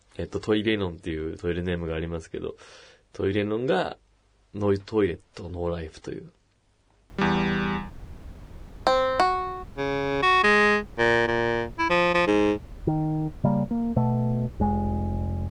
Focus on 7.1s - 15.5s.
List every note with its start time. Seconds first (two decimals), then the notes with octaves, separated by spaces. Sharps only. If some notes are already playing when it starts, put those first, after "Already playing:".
7.18 E2 G3
8.87 C4
9.20 F#4
9.77 C#3
10.22 F#4
10.43 G#3
10.98 A#2
11.28 A#2
11.79 E4
11.90 F3
12.14 F3
12.27 G#2
12.87 D#3
13.44 C#3 G3 A#3
13.71 A#3
13.96 B2 A3
14.60 F1 G#3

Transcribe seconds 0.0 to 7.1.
えっ、と、トイレノンっていうトイレネームがありますけど、トイレノンが、ノイトイレットノーライフという